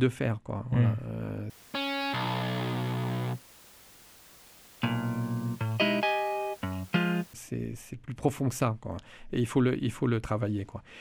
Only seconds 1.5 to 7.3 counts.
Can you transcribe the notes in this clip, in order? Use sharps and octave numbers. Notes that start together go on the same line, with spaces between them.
C#4
B1
B1 A#2
A2
B1 G#3 D#4 E4 G4 D#5
G4 D#5 G#5
F#2
F3 G#3 F4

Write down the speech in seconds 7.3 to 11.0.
c'est plus profond que ça quoi. Et il faut le il faut le travailler quoi.